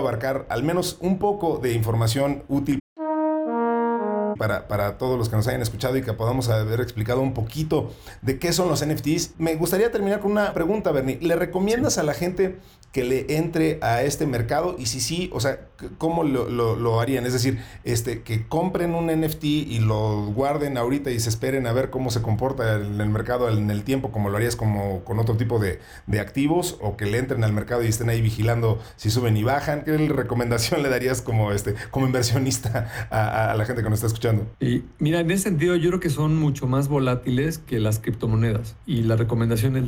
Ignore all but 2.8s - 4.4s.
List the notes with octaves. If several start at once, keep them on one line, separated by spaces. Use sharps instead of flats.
D#4
A#3
G#3